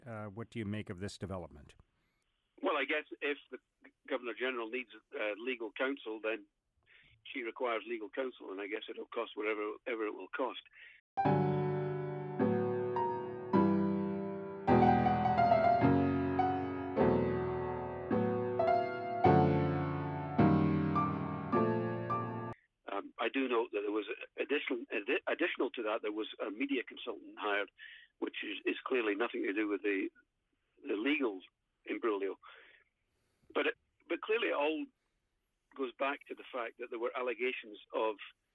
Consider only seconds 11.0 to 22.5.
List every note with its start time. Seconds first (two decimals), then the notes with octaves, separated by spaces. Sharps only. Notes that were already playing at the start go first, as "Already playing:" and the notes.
11.17 G5
11.25 G2 D3 F#3 G#5
12.39 A2 F#3 B3
12.96 A#5
13.53 G2 E3 G3 B5
14.67 E2 B2 G#3 G5
14.82 F#5
14.87 G5
15.06 F#5
15.25 F#5
15.38 F5
15.51 E5
15.64 F5
15.81 F#2 C#3 F#3 A#3
16.39 F#5
16.96 E2 B2 F#3 A3 C4
18.11 A2 F#3 B3
18.59 E5
18.67 F5
19.24 F#2 D3 F3 A3 F#5
20.38 F#2 D#3 G3 A#3
20.95 D6
21.52 A#2 F3 A3 D6
22.10 D6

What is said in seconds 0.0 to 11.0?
Uh, what do you make of this development? Well, I guess if the Governor General needs uh, legal counsel, then she requires legal counsel, and I guess it'll cost whatever ever it will cost.